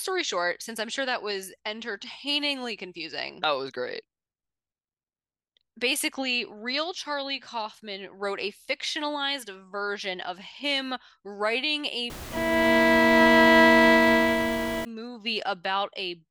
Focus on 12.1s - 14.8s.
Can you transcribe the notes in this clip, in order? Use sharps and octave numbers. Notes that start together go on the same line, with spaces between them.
A#3 E4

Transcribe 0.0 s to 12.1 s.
story short, since I'm sure that was entertainingly confusing. That was great. Basically, real Charlie Kaufman wrote a fictionalized version of him writing a